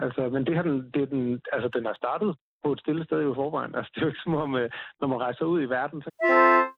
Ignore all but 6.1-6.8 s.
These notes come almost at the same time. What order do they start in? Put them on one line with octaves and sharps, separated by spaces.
E5 F4 C4 A4 C5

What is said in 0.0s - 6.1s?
Altså, men det har den, det er den, altså, den er startet på et stille sted i forvejen. Altså, det er jo ikke som om, øh, når man rejser ud i verden, så